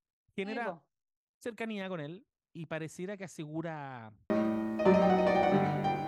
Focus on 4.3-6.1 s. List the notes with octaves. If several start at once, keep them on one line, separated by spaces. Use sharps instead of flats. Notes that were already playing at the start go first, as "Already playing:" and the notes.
Already playing: A2 G3 D#5
D#5
F#2 F#3 D5
D#5
G5
F#5
D#5
D5
G5
F#5
G2 D3 G3
G5